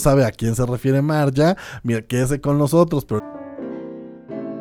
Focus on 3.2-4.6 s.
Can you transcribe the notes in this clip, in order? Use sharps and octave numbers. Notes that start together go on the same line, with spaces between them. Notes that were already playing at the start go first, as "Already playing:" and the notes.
Already playing: D4 E4
C#4
E3 G3 A#3 C4
C3 E3 A3 C#4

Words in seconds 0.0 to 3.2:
sabe a quién se refiere Marja, mira, quédese con nosotros, pero